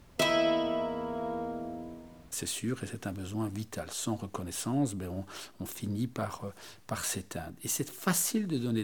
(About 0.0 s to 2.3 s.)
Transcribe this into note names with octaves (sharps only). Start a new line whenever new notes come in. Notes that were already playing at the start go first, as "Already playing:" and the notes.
E2 A#3 D#4 E4 E5